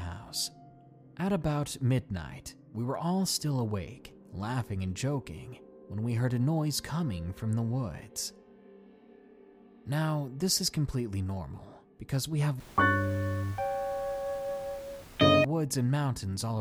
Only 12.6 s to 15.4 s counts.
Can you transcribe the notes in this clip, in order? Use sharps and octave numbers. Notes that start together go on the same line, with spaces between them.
G2 C#5 C#6 F#6 A6
C#5 G5
G1 C#3 C#5 D#5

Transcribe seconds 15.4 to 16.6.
woods and mountains all